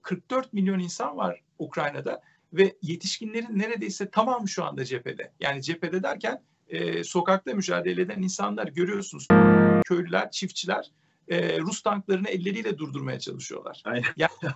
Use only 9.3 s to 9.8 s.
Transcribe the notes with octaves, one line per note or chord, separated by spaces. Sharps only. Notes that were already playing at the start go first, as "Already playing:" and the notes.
Already playing: G#2 F3 A#3